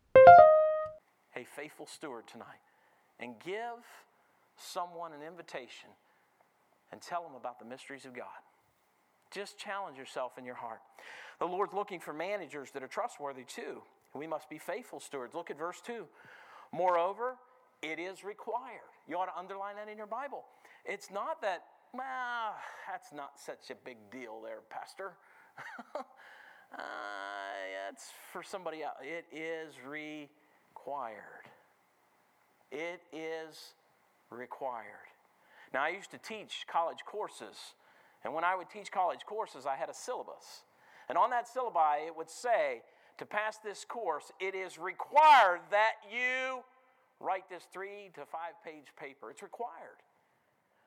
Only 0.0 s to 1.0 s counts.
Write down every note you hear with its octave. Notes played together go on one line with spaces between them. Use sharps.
C5
F5
D#5